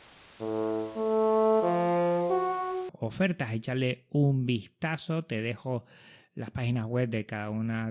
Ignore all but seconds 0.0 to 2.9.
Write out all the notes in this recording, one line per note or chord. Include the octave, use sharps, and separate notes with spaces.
A2
A3
F3
F#4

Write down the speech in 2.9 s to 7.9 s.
ofertas. Echarle un vistazo, te dejo las páginas web de cada una